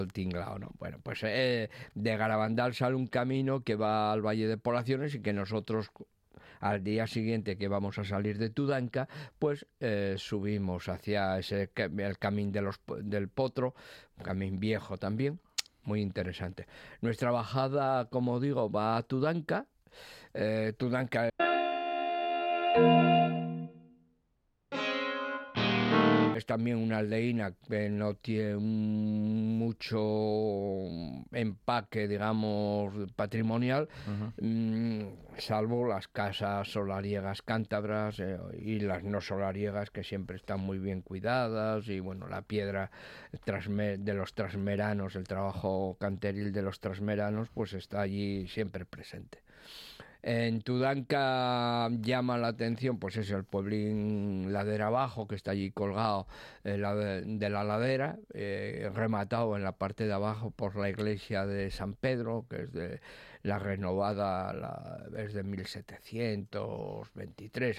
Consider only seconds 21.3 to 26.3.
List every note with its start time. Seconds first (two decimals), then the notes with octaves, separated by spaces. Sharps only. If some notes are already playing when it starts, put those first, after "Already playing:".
21.40 F4
22.75 E3 B3 A#4
24.72 G#3 C4 C#4
25.57 A#2 G3 G#3
25.90 D#3 A3